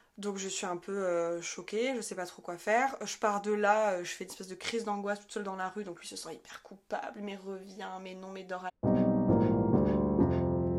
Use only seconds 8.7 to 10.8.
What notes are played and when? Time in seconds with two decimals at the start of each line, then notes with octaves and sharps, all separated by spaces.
8.83 B1 B2 G3 C4 D#4
9.28 A#1 G#2 E3 G3 A#3
9.73 D2 D3 G3
10.19 F2 C3 F3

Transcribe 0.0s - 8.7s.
Donc je suis un peu euh, choquée, je sais pas trop quoi faire. Je pars de là, euh, je fais une espèce de crise d'angoisse toute seule dans la rue, donc lui se sent hyper coupable, mais revient, mais non, mais dort à